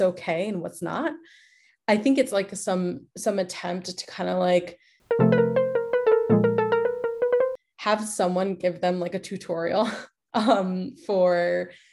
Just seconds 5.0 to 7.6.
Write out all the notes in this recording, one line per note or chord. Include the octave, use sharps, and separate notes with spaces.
A#4
C3 F3 A3 A4
B4
A#4
C5
A#4
B4
A4
A#4
A#2 F3 G#3 A4
A#4
A4
A#4
B4
A#4
B4
B4
C5